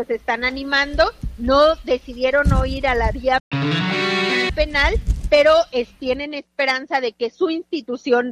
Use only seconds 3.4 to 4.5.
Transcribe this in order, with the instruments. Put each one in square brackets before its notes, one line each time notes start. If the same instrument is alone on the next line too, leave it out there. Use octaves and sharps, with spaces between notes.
[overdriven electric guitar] C#3
D3
E3
F#3
[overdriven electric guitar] G3 [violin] F#4
[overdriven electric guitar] B3